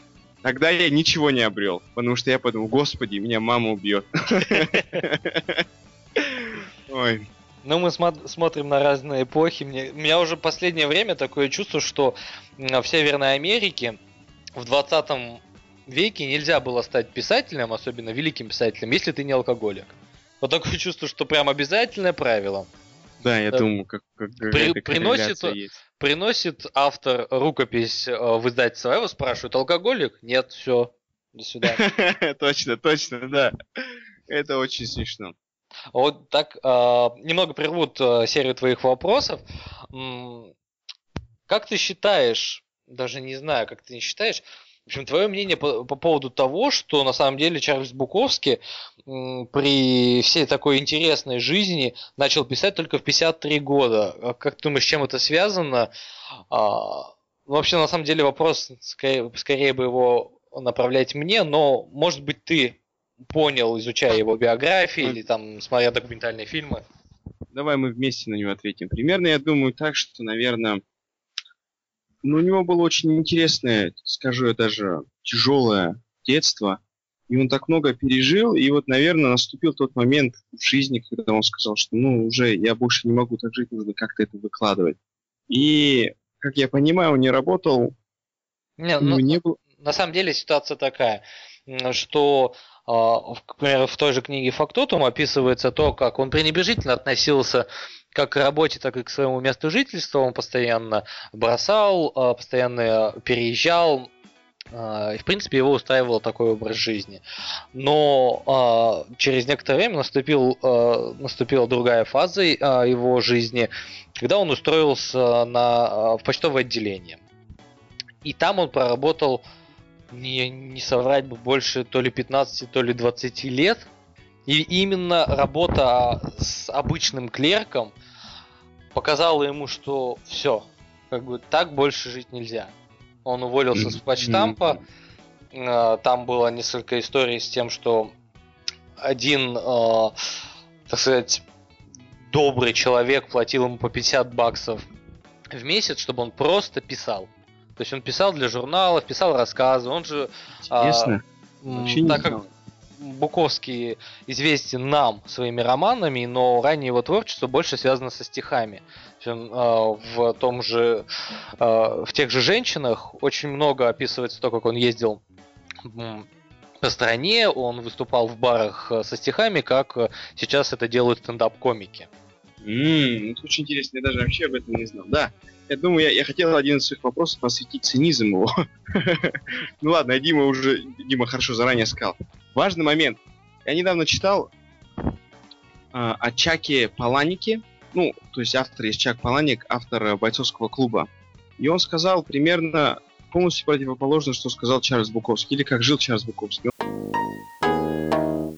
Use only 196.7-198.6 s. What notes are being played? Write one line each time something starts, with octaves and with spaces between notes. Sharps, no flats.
G#1 A#3
A#5
D#2 B3 G#4
D#3 E3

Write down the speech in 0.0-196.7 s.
тогда я ничего не обрел, потому что я подумал, господи, меня мама убьет. Ой. Ну, мы смо- смотрим на разные эпохи. Мне, у меня уже последнее время такое чувство, что в Северной Америке в 20 веке нельзя было стать писателем, особенно великим писателем, если ты не алкоголик. Вот такое чувство, что прям обязательное правило. Да, я э, думаю, как, как При, приносит, есть. приносит автор рукопись э, в издательство, его спрашивают, алкоголик? Нет, все, до свидания. точно, точно, да. Это очень смешно. Вот так, э, немного прервут серию твоих вопросов. Как ты считаешь, даже не знаю, как ты не считаешь, в общем, твое мнение по, по поводу того, что на самом деле Чарльз Буковский при всей такой интересной жизни начал писать только в 53 года. А как ты думаешь, с чем это связано? А, ну, вообще, на самом деле, вопрос скорее, скорее бы его направлять мне, но, может быть, ты понял, изучая его биографию или там смотря документальные фильмы? Давай мы вместе на него ответим. Примерно я думаю так, что, наверное, ну, у него было очень интересное, скажу я даже, тяжелое детство. И он так много пережил, и вот, наверное, наступил тот момент в жизни, когда он сказал, что, ну, уже я больше не могу так жить, нужно как-то это выкладывать. И, как я понимаю, он не работал, не, ну, не было... На самом деле ситуация такая, что например, в той же книге Фактотум описывается то, как он пренебрежительно относился как к работе, так и к своему месту жительства. Он постоянно бросал, а, постоянно переезжал, а, и, в принципе, его устраивал такой образ жизни. Но через некоторое время наступил, наступила другая фаза его жизни, когда он устроился на, в почтовое отделение. И там он проработал не, не соврать бы больше то ли 15, то ли 20 лет. И именно работа с обычным клерком показала ему, что все, как бы так больше жить нельзя. Он уволился с почтампа. А, там было несколько историй с тем, что один, э, так сказать, добрый человек платил ему по 50 баксов в месяц, чтобы он просто писал. То есть он писал для журналов, писал рассказы, он же... Интересно. А, Вообще так знал. Буковский известен нам своими романами, но ранее его творчество больше связано со стихами. Э, в том же, э, в тех же женщинах очень много описывается то, как он ездил по стране, он выступал в барах со стихами, как сейчас это делают стендап-комики. Ммм, это очень интересно, я даже вообще об этом не знал. Да, я думаю, я, я хотел один из своих вопросов посвятить цинизм его. ну ладно, Дима уже, Дима хорошо заранее сказал. Важный момент. Я недавно читал а, о Чаке Паланике. Ну, то есть автор есть Чак Паланик, автор бойцовского клуба. И он сказал примерно полностью противоположно, что сказал Чарльз Буковский, или как жил Чарльз Буковский.